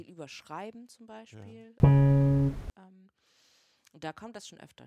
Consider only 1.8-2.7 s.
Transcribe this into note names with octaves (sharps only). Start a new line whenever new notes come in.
C#3